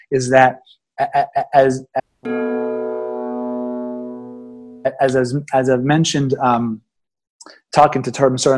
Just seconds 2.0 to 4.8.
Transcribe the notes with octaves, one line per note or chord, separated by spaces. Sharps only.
B2 B3 A4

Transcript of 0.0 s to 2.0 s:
is that as,